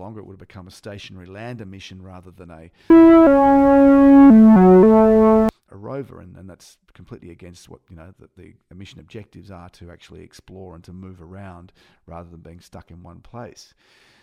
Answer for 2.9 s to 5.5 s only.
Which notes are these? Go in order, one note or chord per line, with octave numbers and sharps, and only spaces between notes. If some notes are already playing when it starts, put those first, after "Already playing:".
Already playing: E4
C#4
A3
F#3
A3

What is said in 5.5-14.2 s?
a rover, and, and that's completely against what you know the, the mission objectives are to actually explore and to move around rather than being stuck in one place.